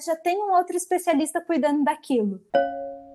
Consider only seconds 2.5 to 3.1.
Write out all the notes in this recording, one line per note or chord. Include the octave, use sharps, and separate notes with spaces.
C#4 C#5 F5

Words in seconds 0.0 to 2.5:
já tem um outro especialista cuidando daquilo.